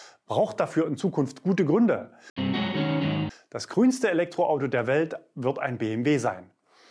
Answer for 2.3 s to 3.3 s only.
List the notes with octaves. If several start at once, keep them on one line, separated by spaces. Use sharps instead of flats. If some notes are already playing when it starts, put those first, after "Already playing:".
G2 C3 C4
F#3 G#3 D#4 F#4
D#3 C#4
G#2 D#3 F#3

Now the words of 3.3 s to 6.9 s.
Das grünste Elektroauto der Welt wird ein BMW sein.